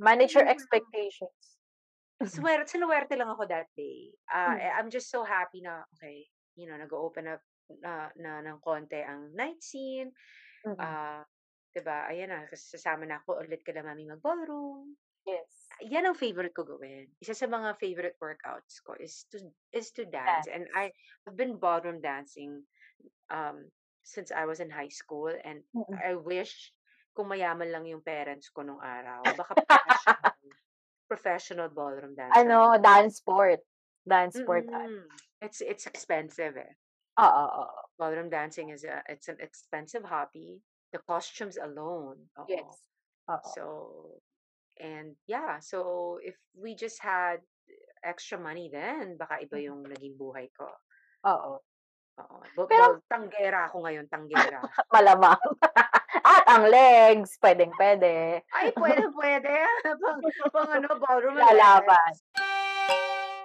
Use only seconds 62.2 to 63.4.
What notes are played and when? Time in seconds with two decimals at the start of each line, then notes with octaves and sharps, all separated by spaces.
62.37 G4 G5 G6
62.89 C#5 A#5 F7